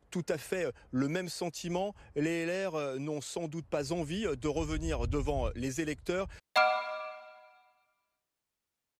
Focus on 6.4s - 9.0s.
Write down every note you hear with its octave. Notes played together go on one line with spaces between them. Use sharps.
D#5 F#5 B5 D6 F6 D7